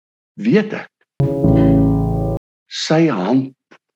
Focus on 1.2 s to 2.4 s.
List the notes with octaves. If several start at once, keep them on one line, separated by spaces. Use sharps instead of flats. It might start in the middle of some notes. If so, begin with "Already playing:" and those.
Already playing: C#3 E3
A1